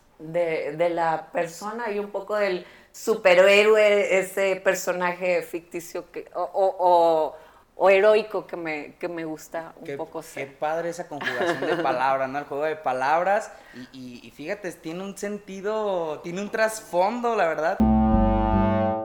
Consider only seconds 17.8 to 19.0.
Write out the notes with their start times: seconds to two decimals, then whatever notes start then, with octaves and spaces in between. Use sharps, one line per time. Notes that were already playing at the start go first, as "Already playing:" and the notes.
Already playing: C2 A2 A3
18.12 G1
18.53 G2